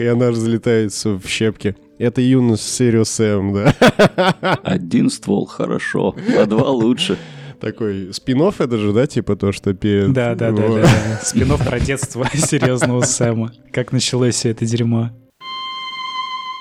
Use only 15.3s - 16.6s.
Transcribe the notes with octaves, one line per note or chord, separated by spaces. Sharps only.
C6